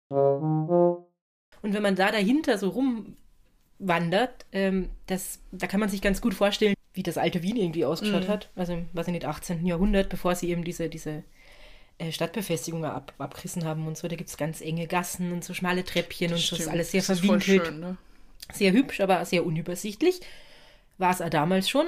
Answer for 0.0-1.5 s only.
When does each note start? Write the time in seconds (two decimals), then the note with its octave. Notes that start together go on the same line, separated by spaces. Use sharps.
0.12 C#3
0.40 D#3
0.68 F3